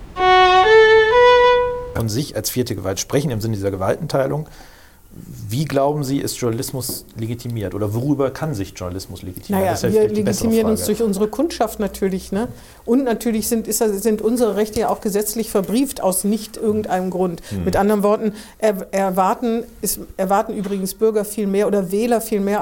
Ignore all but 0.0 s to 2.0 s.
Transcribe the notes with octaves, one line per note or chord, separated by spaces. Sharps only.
F#4
A4
B4